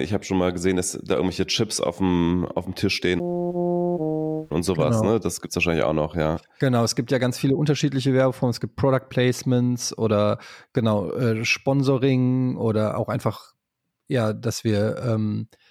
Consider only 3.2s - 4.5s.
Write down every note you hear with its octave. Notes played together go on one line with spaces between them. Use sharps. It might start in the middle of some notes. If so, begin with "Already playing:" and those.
Already playing: F3
F3
D#3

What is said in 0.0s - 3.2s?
Ich habe schon mal gesehen, dass da irgendwelche Chips auf dem, auf dem Tisch stehen